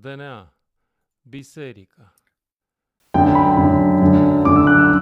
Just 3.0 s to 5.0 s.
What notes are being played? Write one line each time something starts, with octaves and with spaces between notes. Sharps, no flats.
F#2 D3 G5
B5
F#2 D3
F#2 D3
F#2 D3 D6
E6
F#6
E6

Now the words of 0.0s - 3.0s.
DNA, biserică,